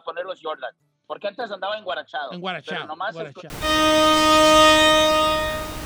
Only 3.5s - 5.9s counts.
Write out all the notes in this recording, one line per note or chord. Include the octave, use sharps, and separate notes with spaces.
D#4 D#5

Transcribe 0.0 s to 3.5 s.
poner los Jordan. Porque antes andaba en Guarachado. En Guarachado, Pero nomás Guarachado.